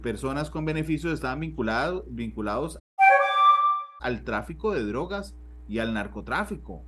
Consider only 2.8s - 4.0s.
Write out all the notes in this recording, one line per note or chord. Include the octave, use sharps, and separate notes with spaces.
G5
C#5
D6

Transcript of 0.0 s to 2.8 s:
personas con beneficios estaban vinculados, vinculados